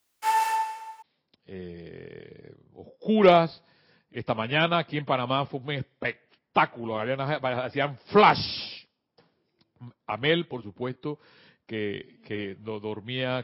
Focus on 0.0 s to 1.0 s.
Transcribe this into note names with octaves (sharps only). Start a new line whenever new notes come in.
A5